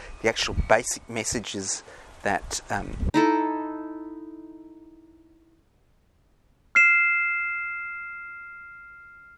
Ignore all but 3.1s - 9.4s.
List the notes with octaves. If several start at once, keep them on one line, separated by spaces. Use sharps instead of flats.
D#4 E4 A4
F6 C7 E7